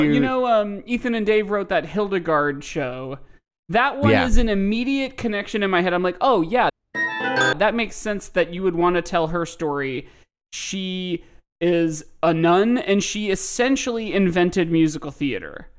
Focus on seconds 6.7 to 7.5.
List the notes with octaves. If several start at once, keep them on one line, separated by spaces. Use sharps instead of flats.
E4 A#6
A5
C4 B4
C3 B3 D#4 D#6 G6 G#6